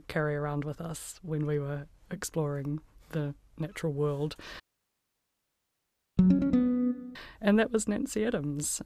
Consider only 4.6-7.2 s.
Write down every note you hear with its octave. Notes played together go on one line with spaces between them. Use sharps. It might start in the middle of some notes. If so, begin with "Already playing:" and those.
F#3
C#4
C#4
B3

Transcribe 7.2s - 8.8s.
And that was Nancy Adams.